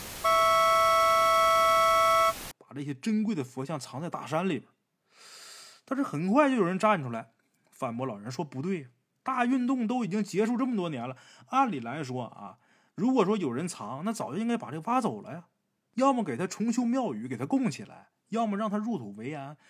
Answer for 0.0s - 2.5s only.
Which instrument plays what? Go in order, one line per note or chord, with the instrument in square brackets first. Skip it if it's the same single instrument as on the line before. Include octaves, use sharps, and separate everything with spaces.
[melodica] E5 C#6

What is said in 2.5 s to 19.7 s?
把这些珍贵的佛像藏在大山里边。但是很快就有人站出来反驳老人说：“不对，大运动都已经结束这么多年了，按理来说啊，如果说有人藏，那早就应该把这个挖走了呀。”要么给他重修庙宇，给他供起来；要么让他入土为安。